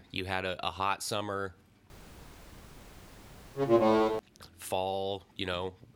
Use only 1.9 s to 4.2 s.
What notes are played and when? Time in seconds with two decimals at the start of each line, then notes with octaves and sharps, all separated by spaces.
3.56 C#3
3.67 A#2
3.78 A2